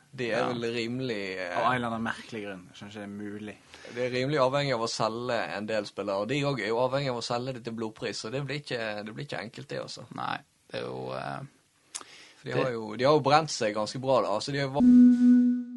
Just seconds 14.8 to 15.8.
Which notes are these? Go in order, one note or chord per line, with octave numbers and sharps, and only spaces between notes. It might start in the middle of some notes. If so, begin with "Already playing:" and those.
Already playing: B3
B3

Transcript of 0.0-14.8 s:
De er Ja. vel rimelig eh, Av en eller annen merkelig grunn. Jeg skjønner ikke det er mulig. De er rimelig avhengig av å selge en del spillere. Og de òg er jo avhengig av å selge det til blodpris, så det blir ikke, det blir ikke enkelt, det, altså. Nei, det er jo eh, de har, jo, de har jo brent seg ganske bra, da. Altså, de,